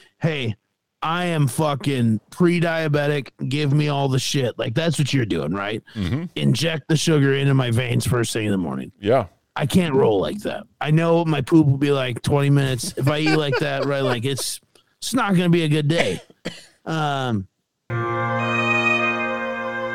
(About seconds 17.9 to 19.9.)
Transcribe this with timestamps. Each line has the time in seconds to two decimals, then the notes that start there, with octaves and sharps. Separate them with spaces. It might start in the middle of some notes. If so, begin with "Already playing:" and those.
Already playing: A#2 C5
18.38 D#5
19.03 C5